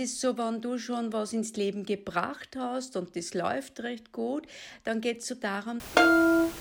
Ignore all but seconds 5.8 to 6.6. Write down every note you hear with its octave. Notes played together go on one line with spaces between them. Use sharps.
E4 F5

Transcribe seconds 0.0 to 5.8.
ist so, wenn du schon was ins Leben gebracht hast und das läuft recht gut, dann geht es so darum,